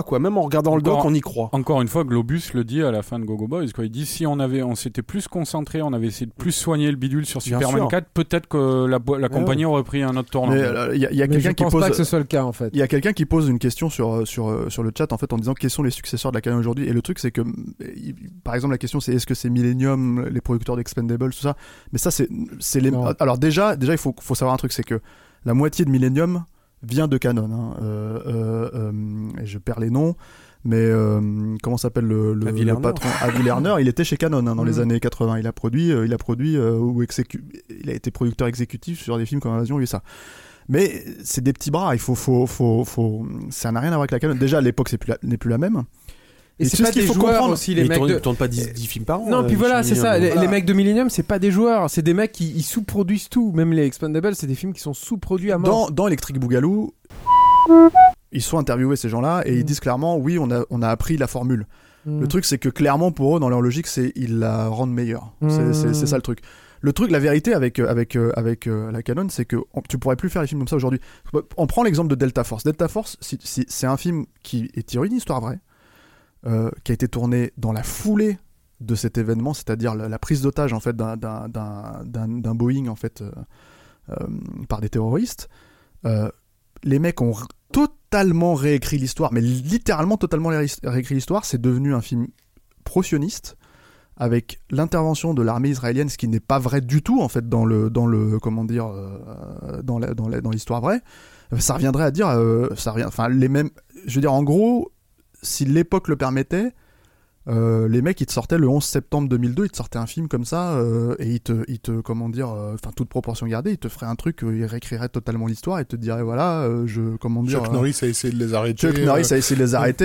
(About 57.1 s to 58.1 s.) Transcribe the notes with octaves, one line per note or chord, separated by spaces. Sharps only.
B5
E4
F#5